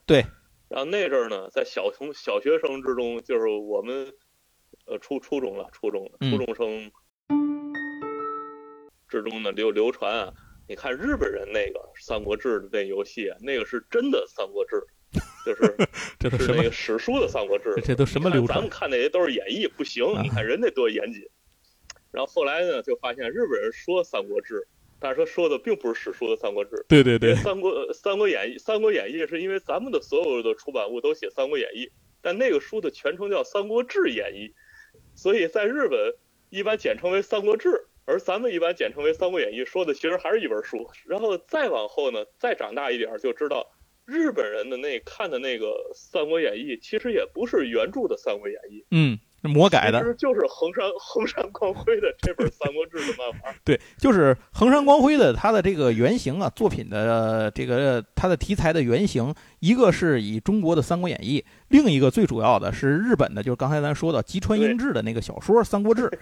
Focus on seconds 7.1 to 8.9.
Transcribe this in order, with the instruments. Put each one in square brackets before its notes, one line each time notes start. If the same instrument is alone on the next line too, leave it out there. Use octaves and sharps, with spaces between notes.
[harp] D4
A#6
A4
E6